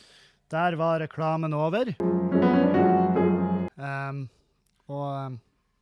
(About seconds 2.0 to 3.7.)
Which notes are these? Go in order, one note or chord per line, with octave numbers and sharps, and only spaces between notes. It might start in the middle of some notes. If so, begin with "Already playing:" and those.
Already playing: F#2 F3 G#3
F#2 F3 G#3 C#4
B3
C#4
D4
F#2 F3 G#3 F#4
F#2 F3 G#3 G#4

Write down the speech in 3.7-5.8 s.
Um, og um,